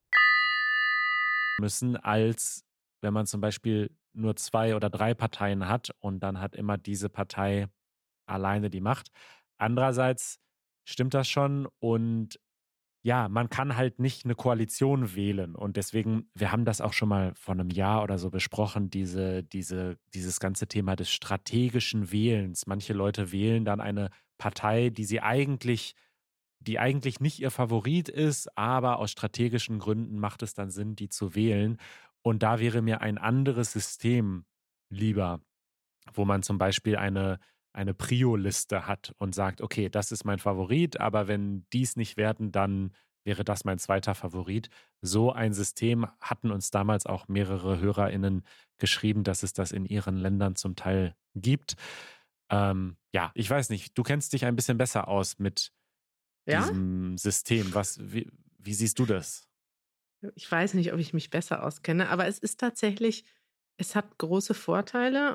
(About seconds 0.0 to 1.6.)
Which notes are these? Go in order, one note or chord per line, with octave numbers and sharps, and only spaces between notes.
D#6 A6 B6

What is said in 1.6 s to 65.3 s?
müssen, als wenn man zum Beispiel nur zwei oder drei Parteien hat und dann hat immer diese Partei alleine die Macht. Andererseits stimmt das schon und ja, man kann halt nicht eine Koalition wählen. Und deswegen, wir haben das auch schon mal vor einem Jahr oder so besprochen, diese, diese, dieses ganze Thema des strategischen Wählens. Manche Leute wählen dann eine Partei, die sie eigentlich die eigentlich nicht ihr Favorit ist, aber aus strategischen Gründen macht es dann Sinn, die zu wählen. Und da wäre mir ein anderes System lieber, wo man zum Beispiel eine, eine Prio-Liste hat und sagt, okay, das ist mein Favorit, aber wenn dies nicht werden, dann wäre das mein zweiter Favorit. So ein System hatten uns damals auch mehrere HörerInnen geschrieben, dass es das in ihren Ländern zum Teil gibt. Ähm, ja, ich weiß nicht, du kennst dich ein bisschen besser aus mit ja? diesem System. Was, wie, wie siehst du das? Ich weiß nicht, ob ich mich besser auskenne, aber es ist tatsächlich, es hat große Vorteile